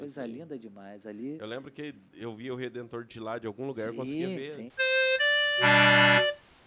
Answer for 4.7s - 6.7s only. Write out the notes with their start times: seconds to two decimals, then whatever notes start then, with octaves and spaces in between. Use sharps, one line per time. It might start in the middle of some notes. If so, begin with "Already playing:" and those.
4.78 C5
5.19 D5
5.60 B2 G3 D4